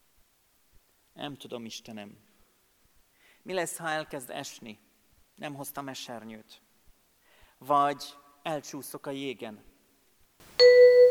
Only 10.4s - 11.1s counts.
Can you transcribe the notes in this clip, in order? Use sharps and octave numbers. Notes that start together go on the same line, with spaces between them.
B4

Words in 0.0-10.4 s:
Nem tudom, Istenem. Mi lesz, ha elkezd esni? Nem hoztam esernyőt. Vagy elcsúszok a jégen.